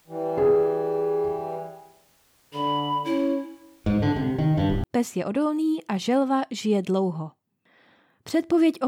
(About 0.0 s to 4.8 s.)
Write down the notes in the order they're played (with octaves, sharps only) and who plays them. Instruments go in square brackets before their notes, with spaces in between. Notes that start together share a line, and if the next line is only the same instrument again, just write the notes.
[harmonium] E3 G3
[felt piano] G#4
[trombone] D3 [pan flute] B5
[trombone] C#4 [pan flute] E4
[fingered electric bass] G#2
D3
C3
D#3
G2
D1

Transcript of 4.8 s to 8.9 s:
pes je odolný a želva žije dlouho. Předpověď o